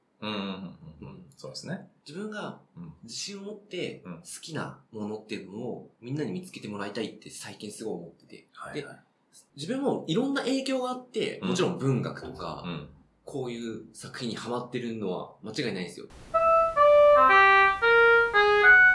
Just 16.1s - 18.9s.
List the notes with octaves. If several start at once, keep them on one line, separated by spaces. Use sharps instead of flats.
E5
D5
C4
G4
A#4
G#4
F#5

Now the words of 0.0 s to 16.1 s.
うんうんうんうん。そうですね。自分がうん自信を持ってうん好きなものっていうのをみんなに見つけてもらいたいって最近すごい思ってて。はいはい。自分もいろんな影響があって、うんもちろん文学とか、うん。こういう作品にハマってるのは間違いないんですよ。